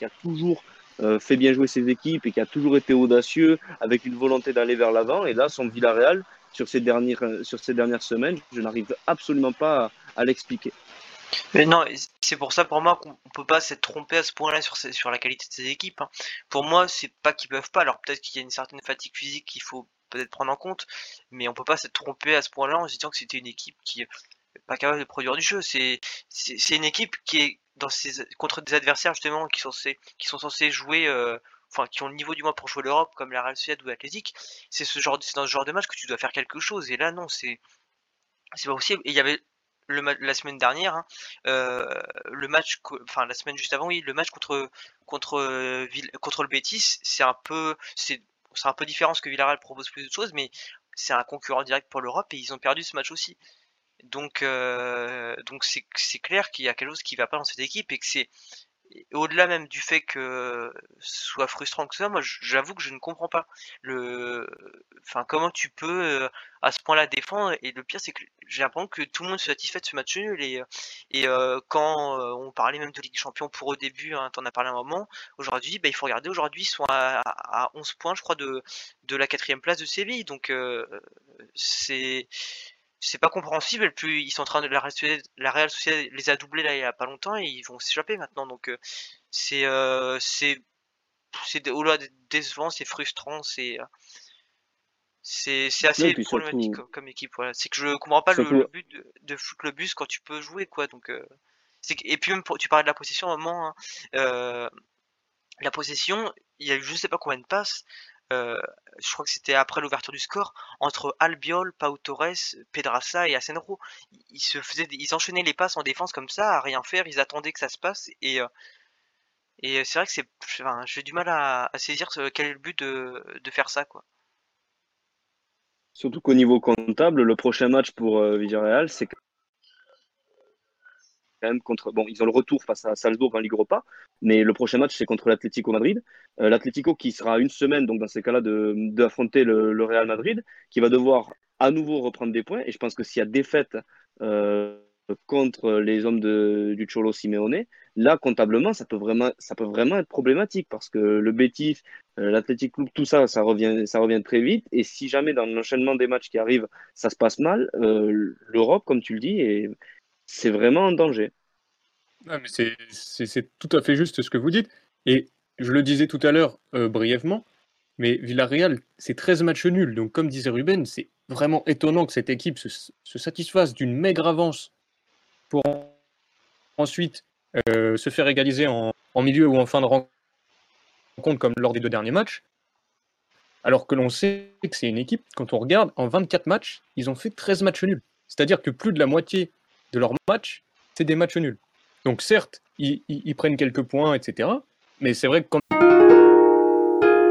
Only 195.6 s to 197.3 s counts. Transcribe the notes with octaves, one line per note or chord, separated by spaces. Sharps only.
D#4
F4
F#4
G#4
F#4 A#4
F4 G#4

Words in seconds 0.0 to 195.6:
a toujours euh, fait bien jouer ses équipes et qui a toujours été audacieux avec une volonté d'aller vers l'avant. Et là, son Villarreal, sur ces dernières, sur ces dernières semaines, je n'arrive absolument pas à, l'expliquer. Mais non, c'est pour ça pour moi qu'on on peut pas s'être trompé à ce point-là sur, sur la qualité de ces équipes. hein. Pour moi, c'est pas qu'ils peuvent pas. Alors peut-être qu'il y a une certaine fatigue physique qu'il faut peut-être prendre en compte, mais on peut pas s'être trompé à ce point-là en se disant que c'était une équipe qui est pas capable de produire du jeu. C'est c'est c'est une équipe qui est dans ses, contre des adversaires justement qui sont censés qui sont censés jouer. euh, Enfin, qui ont le niveau du moins pour jouer l'Europe, comme la Real Sociedad ou l'Athletic, c'est ce genre, c'est dans ce genre de match que tu dois faire quelque chose. Et là, non, c'est, c'est pas possible. Et il y avait le la semaine dernière, hein, euh, le match, enfin la semaine juste avant, oui, le match contre contre euh, contre le Betis, c'est un peu c'est un peu différent parce que Villarreal propose plus de choses, mais c'est un concurrent direct pour l'Europe et ils ont perdu ce match aussi. Donc euh, donc c'est clair qu'il y a quelque chose qui va pas dans cette équipe et que c'est au-delà même du fait que ce soit frustrant que ça, moi j'avoue que je ne comprends pas le, enfin comment tu peux euh, à ce point-là défendre. Et le pire c'est que j'ai l'impression que tout le monde se satisfait de ce match nul et et euh, quand euh, on parlait même de Ligue des Champions pour au début, hein, t'en as parlé un moment. Aujourd'hui, bah, il faut regarder. Aujourd'hui, ils sont à, à, à 11 points, je crois, de de la quatrième place de Séville. Donc c'est c'est pas compréhensible. Et puis ils sont en train de la Real Sociedad, la Real Sociedad les a doublés là il y a pas longtemps et ils vont s'échapper maintenant. Donc euh, c'est euh, c'est c'est au-delà de décevant, c'est frustrant, c'est euh, c'est c'est assez problématique surtout- comme, équipe. Voilà. C'est que je comprends pas le, Surtout- le but de, de foutre le bus quand tu peux jouer quoi. Donc euh, et puis même tu parlais de la possession à un moment. hein, euh, la possession, il y a eu je sais pas combien de passes. Euh, je crois que c'était après l'ouverture du score entre Albiol, Pau Torres, Pedraza et Asenro. Ils se faisaient, ils enchaînaient les passes en défense comme ça, à rien faire. Ils attendaient que ça se passe et euh, et c'est vrai que c'est, j'ai du mal à, à saisir quel est le but de, de faire ça quoi. Surtout qu'au niveau comptable, le prochain match pour euh, Villarreal, c'est quand même contre. Bon, ils ont le retour face à Salzbourg en Ligue Europa, mais le prochain match, c'est contre l'Atlético Madrid. Euh, L'Atlético qui sera une semaine, donc dans ces cas-là, d'affronter le, Real Madrid, qui va devoir à nouveau reprendre des points. Et je pense que s'il y a défaite euh, contre les hommes de, du Cholo Simeone, là, comptablement, ça peut vraiment, ça peut vraiment être problématique parce que le Betis, euh, l'Athletic Club, tout ça, ça revient, ça revient très vite. Et si jamais dans l'enchaînement des matchs qui arrivent, ça se passe mal, euh, l'Europe, comme tu le dis, est, c'est vraiment en danger. Ah, c'est- tout à fait juste ce que vous dites. Et je le disais tout à l'heure euh, brièvement, mais Villarreal, c'est 13 matchs nuls. Donc, comme disait Ruben, c'est vraiment étonnant que cette équipe se, se satisfasse d'une maigre avance pour en- ensuite euh, se faire égaliser en, en milieu ou en fin de rencontre, comme lors des deux derniers matchs. Alors que l'on sait que c'est une équipe, quand on regarde, en 24 matchs, ils ont fait 13 matchs nuls. C'est-à-dire que plus de la moitié de leurs matchs, c'est des matchs nuls. Donc certes, ils, ils- ils prennent quelques points, etc. Mais c'est vrai que quand